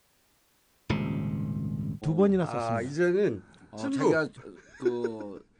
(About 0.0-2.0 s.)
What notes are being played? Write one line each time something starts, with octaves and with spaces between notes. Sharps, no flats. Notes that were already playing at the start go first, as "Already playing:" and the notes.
D#1 G#1 C#2 C3